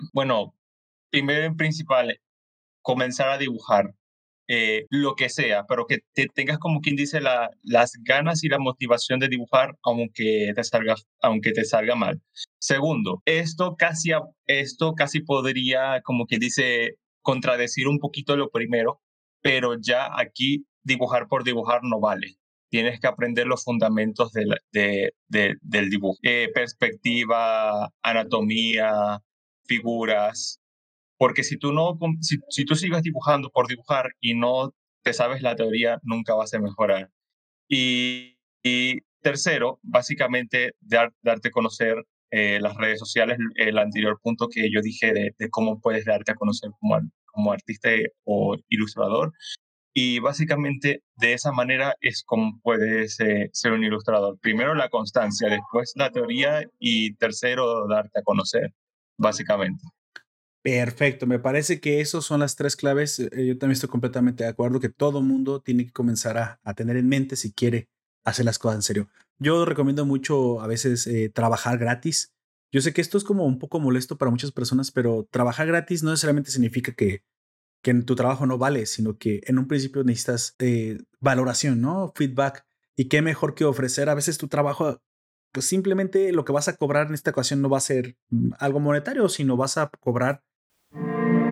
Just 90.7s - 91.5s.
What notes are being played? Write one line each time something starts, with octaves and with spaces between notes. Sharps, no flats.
D3 F3 A#3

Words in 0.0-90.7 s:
Bueno, primero en principal, comenzar a dibujar. Eh, lo que sea, pero que te tengas como quien dice la, las ganas y la motivación de dibujar aunque te salga, aunque te salga mal. Segundo, esto casi, esto casi podría como quien dice contradecir un poquito lo primero, pero ya aquí dibujar por dibujar no vale. Tienes que aprender los fundamentos de, del dibujo. Eh, perspectiva, anatomía, figuras, porque si tú no, si, si tú sigues dibujando por dibujar y no te sabes la teoría, nunca vas a mejorar. Y, y tercero, básicamente dar, darte a conocer eh, las redes sociales, el anterior punto que yo dije de, de, cómo puedes darte a conocer como, como artista o ilustrador. Y básicamente de esa manera es como puedes eh, ser un ilustrador. Primero la constancia, después la teoría y tercero darte a conocer, básicamente. Perfecto, me parece que esas son las tres claves. Eh, yo también estoy completamente de acuerdo que todo mundo tiene que comenzar a, tener en mente si quiere hacer las cosas en serio. Yo recomiendo mucho a veces eh, trabajar gratis. Yo sé que esto es como un poco molesto para muchas personas, pero trabajar gratis no necesariamente significa que, que tu trabajo no vale, sino que en un principio necesitas eh, valoración, ¿no? Feedback. Y qué mejor que ofrecer a veces tu trabajo pues simplemente lo que vas a cobrar en esta ocasión no va a ser mm, algo monetario, sino vas a cobrar